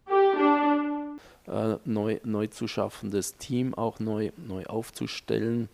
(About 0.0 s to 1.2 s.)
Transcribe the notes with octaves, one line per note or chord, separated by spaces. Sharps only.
G4
D4